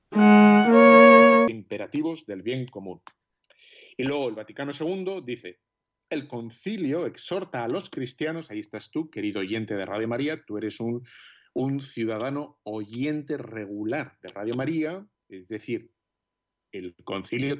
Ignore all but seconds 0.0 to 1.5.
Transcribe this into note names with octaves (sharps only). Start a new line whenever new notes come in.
G#3 F#5
A#3 C#5